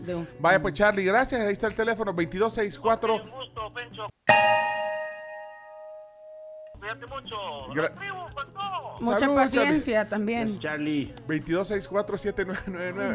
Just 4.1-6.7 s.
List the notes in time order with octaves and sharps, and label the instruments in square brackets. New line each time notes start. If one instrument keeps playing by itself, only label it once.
[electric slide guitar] D#5 G#5 A#5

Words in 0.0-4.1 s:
de un- Vaya, pues Charlie, gracias. Ahí está el teléfono, 2264. Un gusto, Pencho.